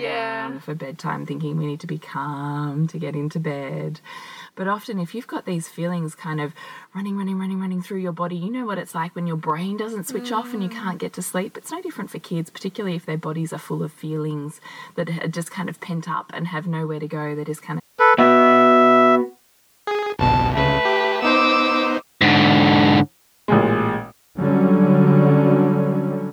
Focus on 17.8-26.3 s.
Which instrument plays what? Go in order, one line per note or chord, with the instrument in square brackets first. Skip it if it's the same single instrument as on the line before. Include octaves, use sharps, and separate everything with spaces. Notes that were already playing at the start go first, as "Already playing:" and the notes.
[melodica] A4 B4
[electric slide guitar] B3 F#4 [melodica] E5
[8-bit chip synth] G#4
[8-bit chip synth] G1 C2 B2 [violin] A5
[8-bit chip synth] C#2 C#3 [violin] A3 B4
[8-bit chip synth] G4
[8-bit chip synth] B3 D#4 C5 [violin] D6 E6
[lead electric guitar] G#2 D3
[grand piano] A1 A#2 G#3
[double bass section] D3 F#3 G3 C#4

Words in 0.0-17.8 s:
Yeah. for bedtime, thinking we need to be calm to get into bed. But often, if you've got these feelings kind of running, running, running, running through your body, you know what it's like when your brain doesn't switch off and you mm. can't get to sleep. It's no different for kids, particularly if their bodies are full of feelings that are just kind of pent up and have nowhere to go, that is kind